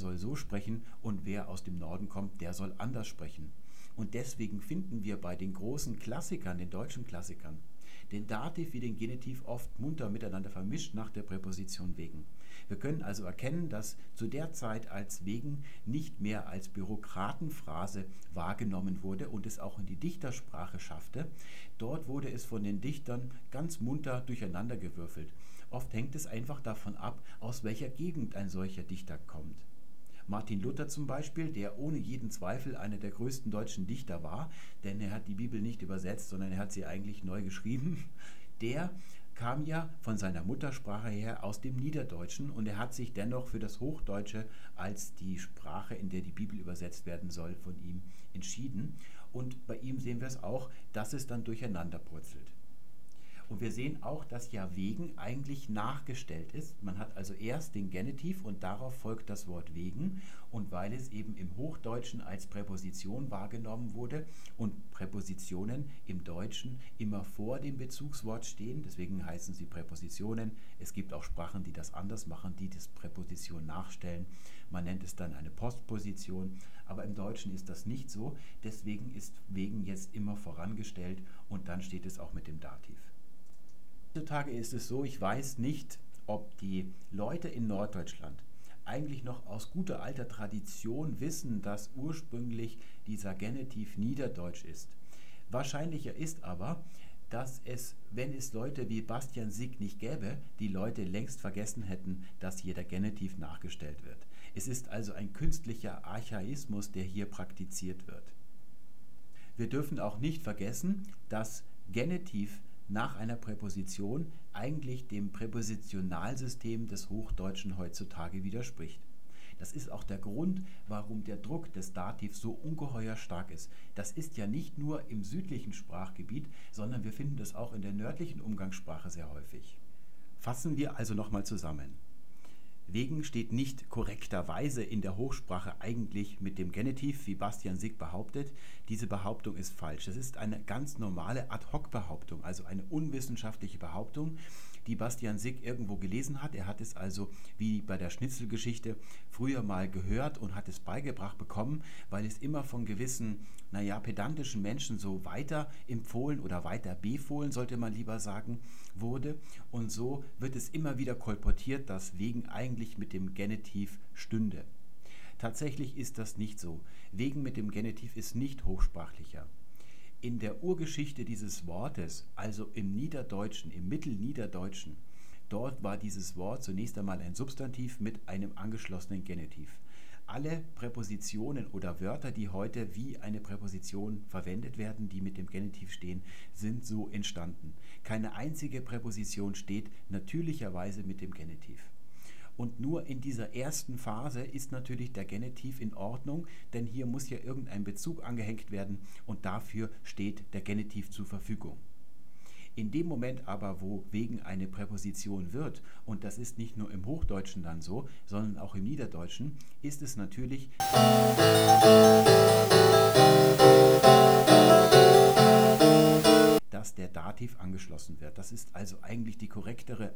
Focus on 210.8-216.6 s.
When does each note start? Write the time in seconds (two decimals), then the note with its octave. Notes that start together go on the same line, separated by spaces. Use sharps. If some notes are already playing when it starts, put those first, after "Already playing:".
Already playing: G5
210.93 B2 A3
211.38 A2 E3 A3
211.55 F#5
211.68 G5
211.81 A2 E3 A3 A5
212.03 G5
212.26 A2 E3 G3 A4
212.48 G4
212.70 A2 E3 G3 F#4
212.92 E4
213.15 C3 D#3 G3 D#4
213.59 C3 D#3 G3 C4
214.03 C3 F#3 A3 C4
214.47 C3 F#3 A3 D#4
214.70 E4
214.92 C3 F#3 A3 F#4
215.13 G4
215.36 C3 F#3 A3
215.80 D#3 A3
216.24 D#3 A3 B4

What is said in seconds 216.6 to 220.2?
dass der Dativ angeschlossen wird. Das ist also eigentlich die korrektere